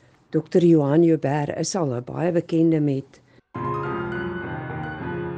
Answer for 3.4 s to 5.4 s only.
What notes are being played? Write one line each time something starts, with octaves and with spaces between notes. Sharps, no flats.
F2 C#3 F3 C6
C6
D#6
C#2 C3 F3 F6
F#2 F3 F#6
F2 C3 D#3
D#2 D#3
F#6
F2 C#3 F3